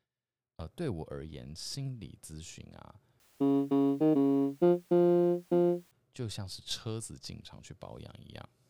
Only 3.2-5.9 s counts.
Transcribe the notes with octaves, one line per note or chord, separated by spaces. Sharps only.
C#3
C#3
D#3
C#3
F3
F3
F3